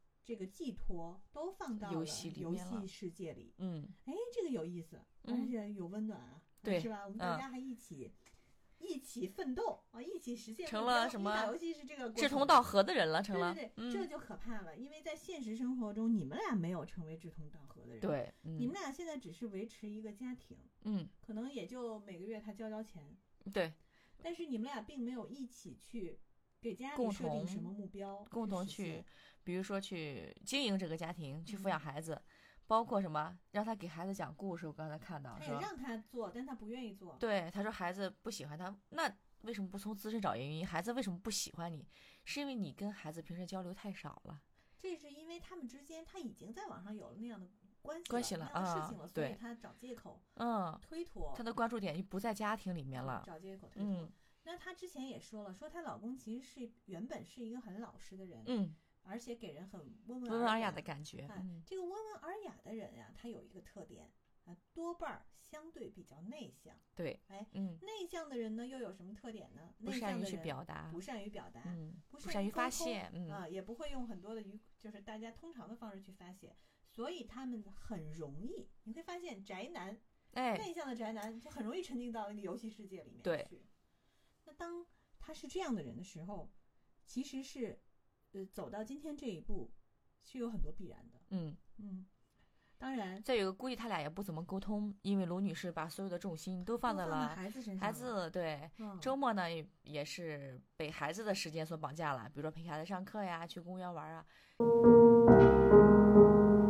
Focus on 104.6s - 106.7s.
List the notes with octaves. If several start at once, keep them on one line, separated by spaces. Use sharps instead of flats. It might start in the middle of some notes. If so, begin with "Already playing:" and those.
Already playing: A#3
A#3
C2
G#3
G#3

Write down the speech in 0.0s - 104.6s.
这个寄托都放到了游戏游戏世界里。嗯，哎，这个有意思，而嗯且有温暖啊，对是吧？我们大家还一起、一起奋斗啊，一起实现成了什么打游戏是这个志同道合的人了，成了，对对对，嗯，这就可怕了，因为在现实生活中，你们俩没有成为志同道合的人。。对，你们嗯俩现在只是维持一个家庭，嗯，可能也就每个月他交交钱，对，但是你们俩并没有一起去给家里共同设定什么目标，共同去，比如说去经营这个家庭，去抚嗯养孩子，包括什么让他给孩子讲故事。我刚才看到说，他也让他做，但他不愿意做。对，他说孩子不喜欢他，那为什么不从自身找原因？孩子为什么不喜欢你？是因为你跟孩子平时交流太少了。这是因为他们之间他已经在网上有了那样的关系关系了啊事情了，所以他找借口嗯，推脱，他的关注点就不在家庭里面了。找借口推脱。嗯那她之前也说了，说她老公其实是原本是一个很老实的人，嗯，而且给人很温文温文尔雅雅的感觉。哎嗯，这个温文尔雅的人呀、他有一个特点啊，多半儿相对比较内向。对，哎，嗯，内向的人呢又有什么特点呢？不善于去内向的人表达不，善于表达，嗯，不不善于发泄，嗯，啊，也不会用很多的语，就是大家通常的方式去发泄，所以他们很容易，你会发现宅男哎，内向的宅男就很容易沉浸到那个游戏世界里面去。那当他是这样的人的时候，其实是呃走到今天这一步是有很多必然的。嗯。嗯，当然再有个，估计他俩也不怎么沟通，因为卢女士把所有的重心都放在了孩子身上，孩子，对，嗯周末呢也也是被孩子的时间所绑架了，比如说陪孩子上课呀，去公园玩啊，